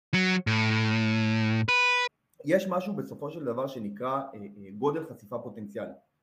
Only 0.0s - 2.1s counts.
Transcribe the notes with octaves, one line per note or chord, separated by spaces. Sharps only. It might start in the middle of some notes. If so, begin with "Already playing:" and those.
F#3
A2
B4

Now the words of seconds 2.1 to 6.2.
יש משהו בסופו של דבר שנקרא אה, אה, גודל חשיפה פוטנציאלי.